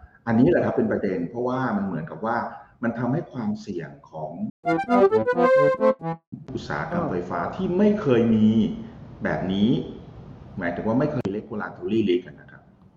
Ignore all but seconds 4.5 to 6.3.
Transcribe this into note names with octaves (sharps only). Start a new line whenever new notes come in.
E3 F5
G5
G3 B3 F5
G4
A2 A4
B4
F3 B3
C5
D3
A3 C4
E3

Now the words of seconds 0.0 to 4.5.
อันนี้แหละครับเป็นประเด็น เพราะว่ามันเหมือนกับว่ามันทำให้ความเสี่ยงของ